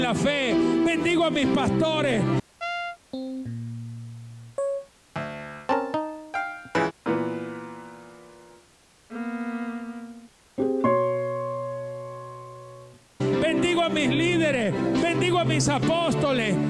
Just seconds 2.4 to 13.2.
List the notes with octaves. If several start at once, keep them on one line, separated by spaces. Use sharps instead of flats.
F5
C4
A#2
C#5
D2
C4 C#4 A#4 A5
D#4
F5 G5
C#2 C#3 E3 B4
A#2 E3 B3
A#3 B3
C4 G4 G#4
B2 C#5 C6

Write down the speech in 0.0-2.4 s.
la fe, bendigo a mis pastores,